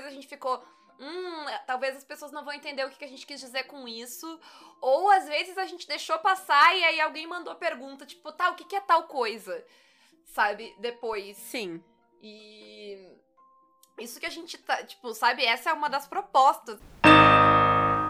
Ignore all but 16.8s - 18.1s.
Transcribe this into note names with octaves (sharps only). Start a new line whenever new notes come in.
G#1 D#4 A#5 D#6 E7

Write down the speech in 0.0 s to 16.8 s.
a gente ficou hum, talvez as pessoas não vão entender o que a gente quis dizer com isso. Ou às vezes a gente deixou passar e aí alguém mandou pergunta, tipo, tá, o que, que é tal coisa? Sabe? Depois. Sim. E isso que a gente tá, tipo, sabe, essa é uma das propostas.